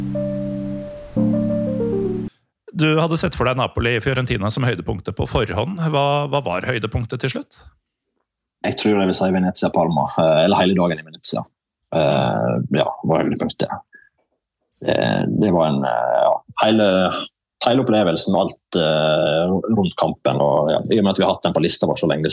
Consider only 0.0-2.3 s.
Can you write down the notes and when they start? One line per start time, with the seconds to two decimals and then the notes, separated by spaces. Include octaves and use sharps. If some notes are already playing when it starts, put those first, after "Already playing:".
Already playing: C3 G3 D4
0.15 D5
1.16 A#2 F#3 A3 D4 C5
1.33 D5
1.50 D5
1.67 C5
1.80 A#4
1.92 G4
2.05 F#4